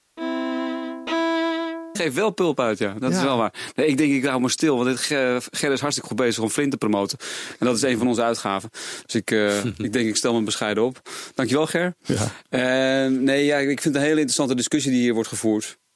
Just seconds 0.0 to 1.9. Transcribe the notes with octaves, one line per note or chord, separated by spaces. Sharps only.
C4 E4
E4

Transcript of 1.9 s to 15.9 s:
geef wel pulp uit, ja. Dat is wel waar. Nee, ik denk, ik hou me stil. Want Ger is hartstikke goed bezig om Flint te promoten. En dat is een van onze uitgaven. Dus ik, eh, ik denk, ik stel me bescheiden op. Dankjewel, Ger. Ja. Eh, nee, ja, ik vind het een hele interessante discussie die hier wordt gevoerd.